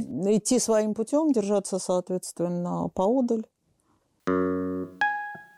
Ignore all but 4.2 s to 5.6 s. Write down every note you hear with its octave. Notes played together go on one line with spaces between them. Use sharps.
F#2
G#5